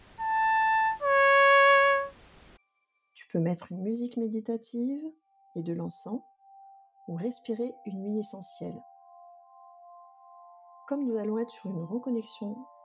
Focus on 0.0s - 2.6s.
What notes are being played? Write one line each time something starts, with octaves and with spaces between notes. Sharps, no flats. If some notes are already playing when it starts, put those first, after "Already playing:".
A5
C#5